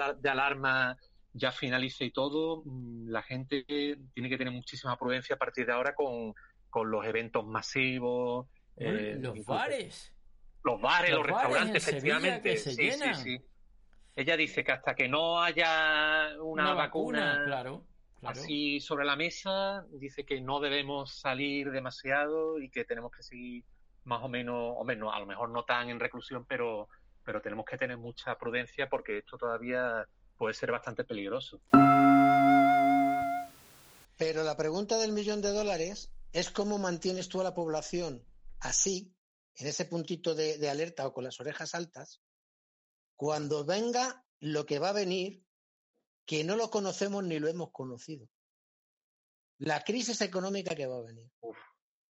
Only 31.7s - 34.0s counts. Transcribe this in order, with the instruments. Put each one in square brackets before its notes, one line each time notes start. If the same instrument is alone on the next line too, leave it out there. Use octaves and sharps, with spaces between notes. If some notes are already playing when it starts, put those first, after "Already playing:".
[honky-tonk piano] C#3 E6 [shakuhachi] F5